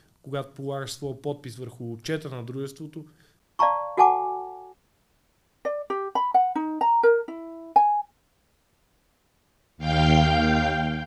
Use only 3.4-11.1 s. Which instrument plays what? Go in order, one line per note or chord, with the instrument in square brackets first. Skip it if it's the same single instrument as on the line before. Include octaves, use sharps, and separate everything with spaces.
[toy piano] D5 F5 A5 A#5 C#6
F#4 A4 F#5 G#5 A5 D6
[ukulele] D5
G4
B5
F#5
D#4
A#5
A#4
E4
G#5
[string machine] D#2 F5 G5 G6